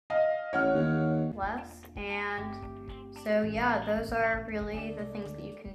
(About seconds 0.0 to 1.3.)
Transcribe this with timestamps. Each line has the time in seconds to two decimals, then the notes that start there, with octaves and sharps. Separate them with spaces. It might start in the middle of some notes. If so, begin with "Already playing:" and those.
0.10 D#5 F5
0.53 A1 C#5 F#5 F6
0.74 D#2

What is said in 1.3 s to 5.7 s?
less and so yeah, those are really the things that you can